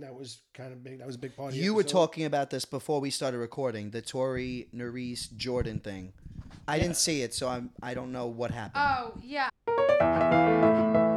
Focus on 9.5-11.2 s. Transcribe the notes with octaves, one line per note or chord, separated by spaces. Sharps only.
A#4
C#5
D5
E2 E5
E2 E5
E3 F5
A3
A2 E5
A2
E3 E5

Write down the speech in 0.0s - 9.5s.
that was kind of big. That was a big part. Of the You were episode. talking about this before we started recording, the Tori Nurys Jordan thing. I didn't see it, so I'm I don't know what happened. Oh yeah,